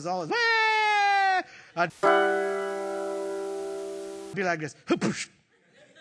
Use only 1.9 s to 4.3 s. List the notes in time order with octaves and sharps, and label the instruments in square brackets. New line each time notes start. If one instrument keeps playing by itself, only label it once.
[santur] G3 E4 F#5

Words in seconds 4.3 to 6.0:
be like this.